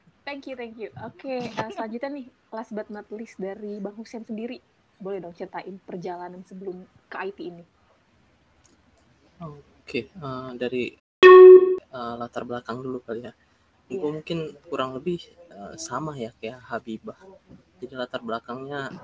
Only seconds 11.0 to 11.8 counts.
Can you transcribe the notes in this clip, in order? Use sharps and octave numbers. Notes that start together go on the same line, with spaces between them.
F#4